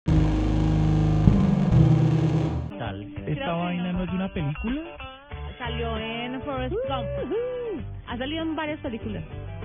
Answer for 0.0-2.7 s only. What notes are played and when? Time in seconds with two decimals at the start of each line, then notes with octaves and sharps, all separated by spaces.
0.08 G#1 D#2 D#3
1.27 D3 F3 G3 G#3
1.71 D#2 B2 D#3 E3